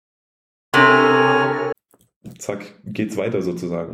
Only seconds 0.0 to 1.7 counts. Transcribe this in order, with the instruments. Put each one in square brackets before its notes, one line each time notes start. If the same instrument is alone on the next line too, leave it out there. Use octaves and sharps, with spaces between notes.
[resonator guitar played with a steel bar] C3 [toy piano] D4 C6 [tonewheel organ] A4 A#4 [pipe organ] C#5 G#5 F6